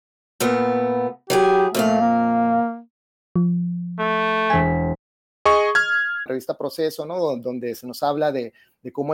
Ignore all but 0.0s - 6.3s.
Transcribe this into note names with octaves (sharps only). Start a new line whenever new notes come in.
A#2 A3 B3
F#3 E4 G4 G#4
F2 A#2 A3 F5
A#3
F3
A3
E1 G#5 B6
G#4 D#5 C#6
F6 G#6